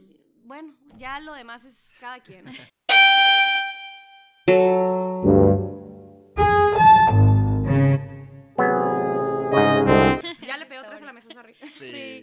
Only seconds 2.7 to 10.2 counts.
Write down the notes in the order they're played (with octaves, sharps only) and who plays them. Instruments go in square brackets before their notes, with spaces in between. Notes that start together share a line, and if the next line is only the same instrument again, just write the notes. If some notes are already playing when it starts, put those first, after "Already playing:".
[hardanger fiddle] G5
[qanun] F#3 A4
[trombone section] D2 G2
[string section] G#4
A5
G#1
C#3
[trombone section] A1 C3 G#4 [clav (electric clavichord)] F#3 B3
[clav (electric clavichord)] G#2 C#3 [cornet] D#5
[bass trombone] C2 [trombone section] D3 G#3 [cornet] C4